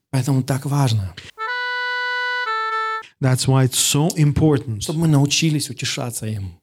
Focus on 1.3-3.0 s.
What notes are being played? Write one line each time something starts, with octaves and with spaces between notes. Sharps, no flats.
A4
B4
A4
A4